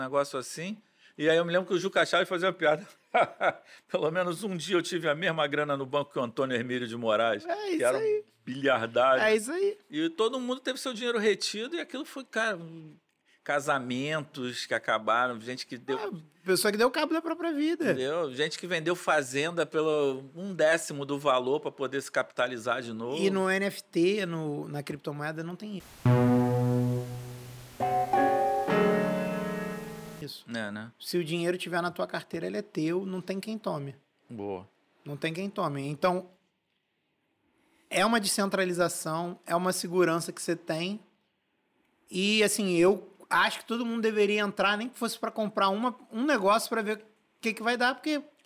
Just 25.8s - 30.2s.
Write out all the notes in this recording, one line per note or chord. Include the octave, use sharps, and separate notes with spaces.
B2
C3 C5 F#5
C#4 F#4 G#4 D5 G5
D3 E3 F#3 G#3 A3 A#4